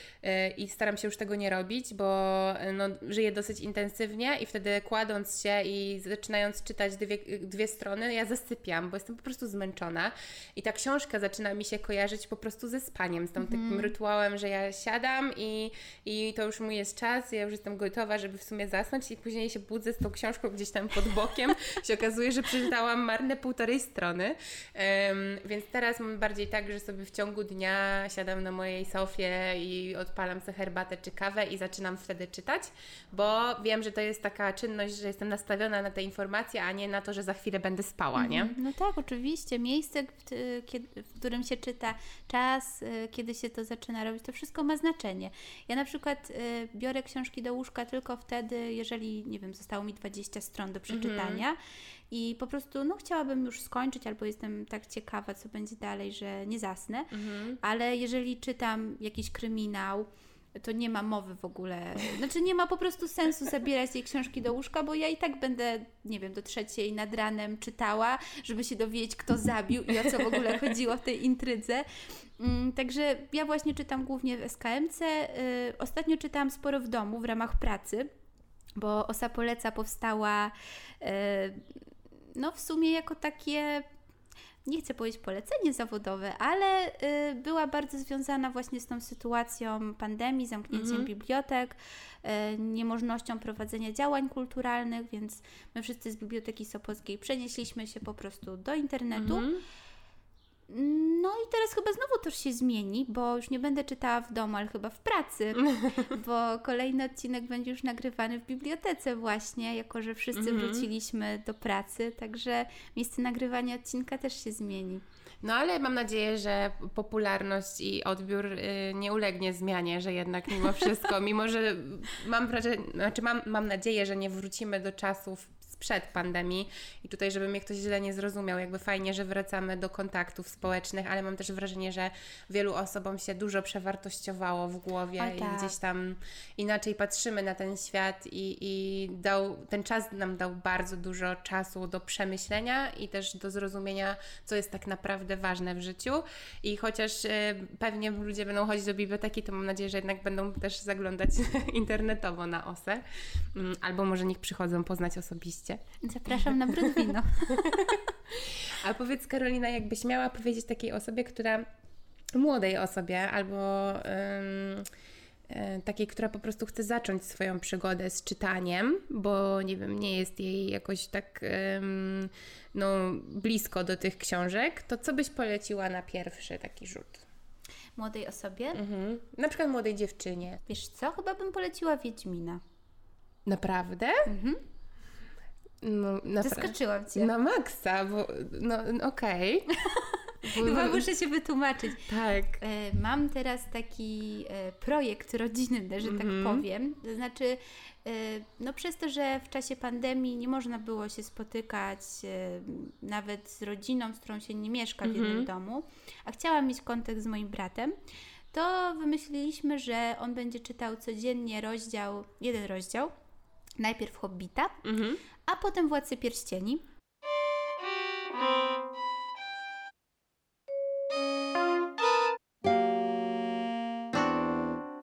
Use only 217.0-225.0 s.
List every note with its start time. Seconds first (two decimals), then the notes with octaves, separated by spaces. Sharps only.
217.24 D5 C6
217.79 F#4 G4
218.32 B3 C4
218.95 B5
219.37 G5
220.68 C#5
221.10 C#4 D#5
221.55 F4
221.98 A#4 B4 A5 D#6
222.64 F#3 A#3 G4 F5
224.13 E2 C4 D4 F#4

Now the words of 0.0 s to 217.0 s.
e, i staram się już tego nie robić, bo e, no, żyję dosyć intensywnie i wtedy kładąc się i zaczynając czytać dwie, dwie strony, ja zasypiam, bo jestem po prostu zmęczona. I ta książka zaczyna mi się kojarzyć po prostu ze spaniem, z tym mm. takim rytuałem, że ja siadam i, i to już mój jest czas, ja już jestem gotowa, żeby w sumie zasnąć i później się budzę z tą książką gdzieś tam pod bokiem, się okazuje, że przeczytałam marne półtorej strony, um, więc teraz mam bardziej tak, że sobie w ciągu dnia siadam siadam na mojej sofie i odpalam sobie herbatę czy kawę i zaczynam wtedy czytać, bo wiem, że to jest taka czynność, że jestem nastawiona na te informacje, a nie na to, że za chwilę będę spała, nie? Mhm. No tak, oczywiście. Miejsce, w którym się czyta, czas, y, kiedy się to zaczyna robić, to wszystko ma znaczenie. Ja na przykład y, biorę książki do łóżka tylko wtedy, jeżeli, nie wiem, zostało mi 20 stron do przeczytania. Mhm i po prostu no, chciałabym już skończyć, albo jestem tak ciekawa, co będzie dalej, że nie zasnę. Mhm. Ale jeżeli czytam jakiś kryminał, to nie ma mowy w ogóle. Znaczy nie ma po prostu sensu zabierać tej książki do łóżka, bo ja i tak będę, nie wiem, do trzeciej nad ranem czytała, żeby się dowiedzieć, kto zabił i o co w ogóle chodziło w tej intrydze. Mm, także ja właśnie czytam głównie w SKMC. Y, ostatnio czytałam sporo w domu w ramach pracy, bo Osa Poleca powstała y, no w sumie jako takie nie chcę powiedzieć polecenie zawodowe, ale y, była bardzo związana właśnie z tą sytuacją pandemii, zamknięciem mhm. bibliotek, y, niemożnością prowadzenia działań kulturalnych, więc my wszyscy z Biblioteki Sopockiej przenieśliśmy się po prostu do internetu. Mhm. No i teraz chyba znowu to się zmieni, bo już nie będę czytała w domu, ale chyba w pracy, bo kolejny odcinek będzie już nagrywany w bibliotece właśnie, jako że wszyscy mhm. wróciliśmy do pracy, także miejsce nagrywania odcinka też się zmieni. No ale mam nadzieję, że popularność i odbiór y, nie ulegnie zmianie, że jednak mimo wszystko, mimo że mam wrażenie, znaczy mam, mam nadzieję, że nie wrócimy do czasów sprzed pandemii. I tutaj, żeby mnie ktoś źle nie zrozumiał, jakby fajnie, że wracamy do kontaktów społecznych, ale mam też wrażenie, że wielu osobom się dużo przewartościowało w głowie o, i tak. gdzieś tam inaczej patrzymy na ten świat i, i dał, ten czas nam dał bardzo dużo czasu do przemyślenia i też do zrozumienia, co jest tak naprawdę ważne w życiu. I chociaż y, pewnie ludzie będą chodzić do biblioteki, to mam nadzieję, że jednak będą też zaglądać internetowo na OSE, mm, albo może niech przychodzą poznać osobiście Zapraszam na Brudwino. A powiedz Karolina, jakbyś miała powiedzieć takiej osobie, która, młodej osobie albo um, takiej, która po prostu chce zacząć swoją przygodę z czytaniem, bo nie wiem, nie jest jej jakoś tak no, blisko do tych książek, to co byś poleciła na pierwszy taki rzut? Młodej osobie? Mhm. Na przykład młodej dziewczynie. Wiesz co, chyba bym poleciła Wiedźmina. Naprawdę? Mhm. No, Zaskoczyłam Cię. Na maksa, bo no, no okej. Okay. Chyba muszę się wytłumaczyć. Tak. E, mam teraz taki e, projekt rodzinny, że tak mm -hmm. powiem. To znaczy, e, no przez to, że w czasie pandemii nie można było się spotykać nawet z rodziną, z którą się nie mieszka w mm -hmm. jednym domu, a chciałam mieć kontakt z moim bratem, to wymyśliliśmy, że on będzie czytał codziennie rozdział, jeden rozdział najpierw Hobbita, mhm. a potem Władcy Pierścieni.